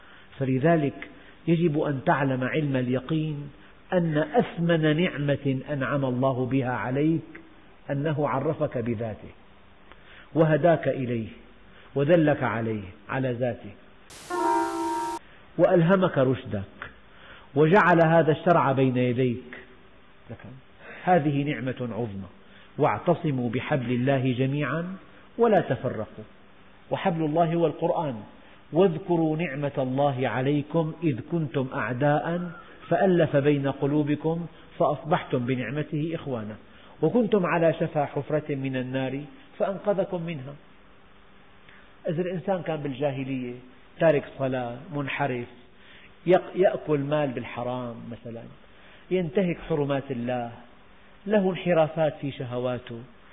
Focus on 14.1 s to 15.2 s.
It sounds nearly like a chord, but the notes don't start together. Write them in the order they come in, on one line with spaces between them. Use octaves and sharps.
F4 A#4 E4 G4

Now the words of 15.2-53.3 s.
وألهمك رشدك وجعل هذا الشرع بين يديك. هذه نعمة عظمى. واعتصموا بحبل الله جميعا. ولا تفرقوا. وحبل الله هو القرآن. واذكروا نعمة الله عليكم إذ كنتم أعداء فألف بين قلوبكم فأصبحتم بنعمته إخوانا. وكنتم على شفا حفرة من النار فأنقذكم منها. إذا الإنسان كان بالجاهلية تارك صلاة منحرف يأكل مال بالحرام مثلا ينتهك حرمات الله له انحرافات في شهواته.